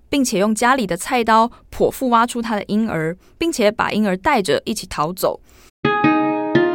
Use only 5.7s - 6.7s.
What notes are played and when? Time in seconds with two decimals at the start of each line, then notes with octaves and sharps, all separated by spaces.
5.85 G#4
6.04 D#4
6.55 F4